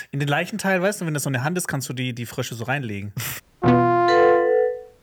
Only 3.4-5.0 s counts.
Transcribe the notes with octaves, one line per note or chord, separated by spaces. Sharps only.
E2 B2 B3 F4
A4 B4 F#5